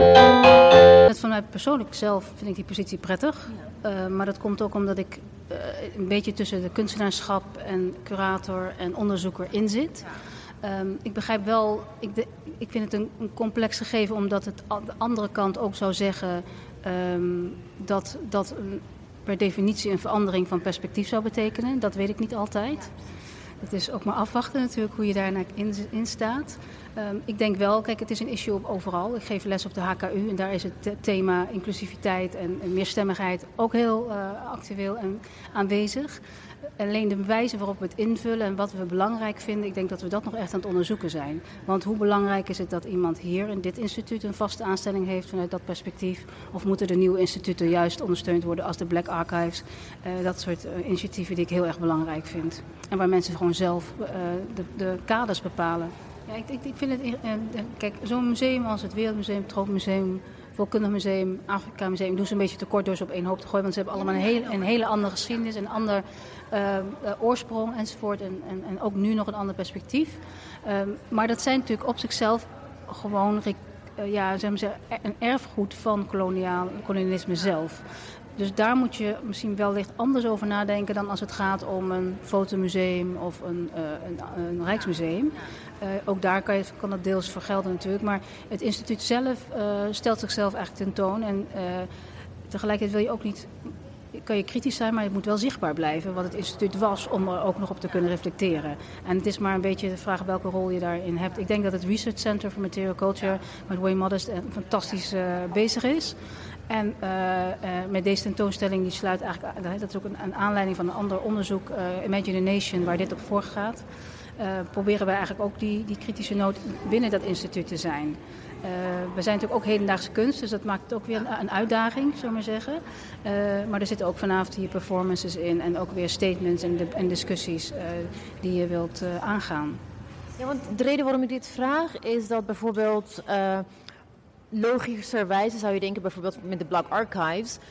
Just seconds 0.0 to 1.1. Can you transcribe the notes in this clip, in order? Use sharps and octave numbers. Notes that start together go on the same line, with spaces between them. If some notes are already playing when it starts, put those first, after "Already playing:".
Already playing: F2
B3 G5
F3 G#5
F2 A5